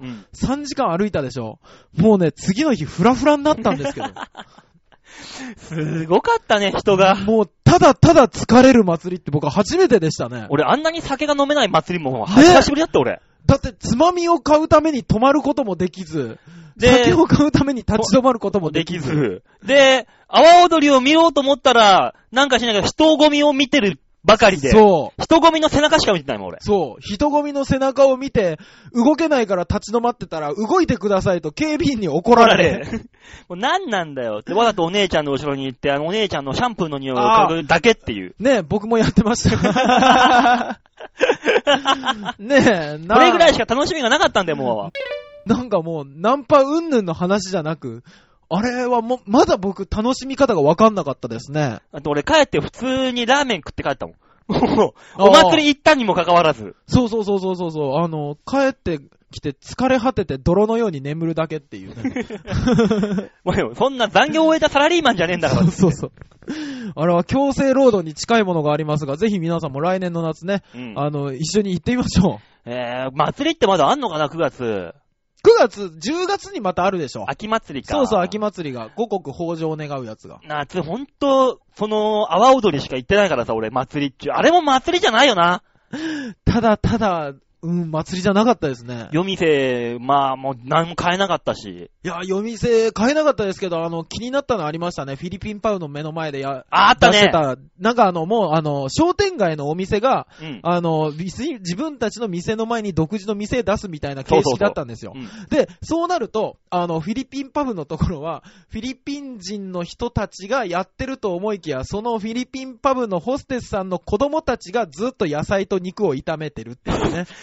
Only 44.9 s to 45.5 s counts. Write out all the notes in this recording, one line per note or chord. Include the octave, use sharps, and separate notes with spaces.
C#5
C5
B4
D5